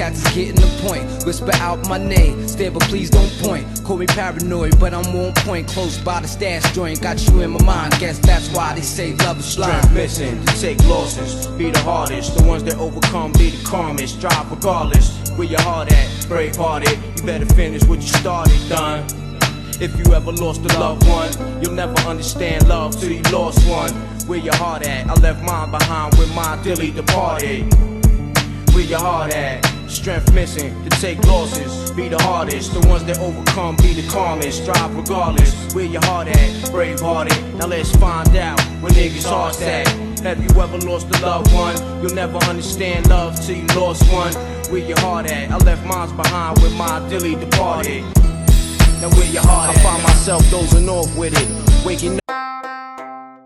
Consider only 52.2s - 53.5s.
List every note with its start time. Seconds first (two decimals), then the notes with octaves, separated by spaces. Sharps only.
52.29 C4
52.63 C4
52.98 C3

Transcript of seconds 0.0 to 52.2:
cats is getting the point. Whisper out my name. Stay, but please don't point. Call me paranoid, but I'm on point. Close by the stash joint. Got you in my mind. Guess that's why they say love is blind. missing to take losses. Be the hardest. The ones that overcome be the calmest. Strive regardless. Where your heart at? Brave hearted. You better finish what you started, done. If you ever lost a loved one, you'll never understand love till you lost one. Where your heart at? I left mine behind with my dilly departed. Where your heart at? Strength missing to take losses. Be the hardest. The ones that overcome be the calmest. Strive regardless. Where your heart at? Brave hearted. Now let's find out where niggas' hearts at. Have you ever lost a loved one? You'll never understand love till you lost one. Where your heart at? I left mine behind with my dilly departed. Now where your heart at? I find myself dozing off with it. Waking